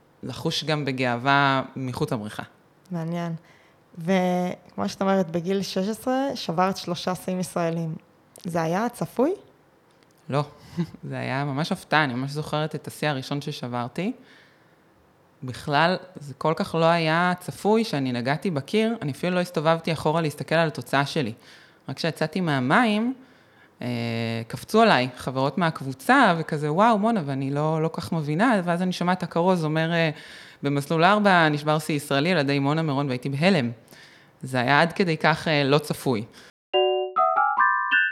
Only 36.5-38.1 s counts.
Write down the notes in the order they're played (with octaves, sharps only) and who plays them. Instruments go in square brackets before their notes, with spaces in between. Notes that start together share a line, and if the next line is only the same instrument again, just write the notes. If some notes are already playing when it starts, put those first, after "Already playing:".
[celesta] F#4 D5 F#5 F7
E5 F#5 D#6 E6
G5 G#5 D6 E6 F6
B5 C6 D6 G6 A6
F#6 G6 A6 E7 F7 G7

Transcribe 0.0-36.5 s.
לחוש גם בגאווה מחוץ לבריכה. מעניין. וכמו שאת אומרת, בגיל 16 שברת שלושה שיאים ישראלים. זה היה צפוי? לא, זה היה ממש הפתעה, אני ממש זוכרת את השיא הראשון ששברתי. בכלל, זה כל כך לא היה צפוי שאני נגעתי בקיר, אני אפילו לא הסתובבתי אחורה להסתכל על התוצאה שלי. רק כשיצאתי מהמים, קפצו עליי חברות מהקבוצה, וכזה, וואו, מונה, ואני לא, לא כך מבינה, ואז אני שומעת את הכרוז אומר, במסלול 4 נשבר שיא ישראלי על ידי מונה מירון, והייתי בהלם. זה היה עד כדי כך לא צפוי,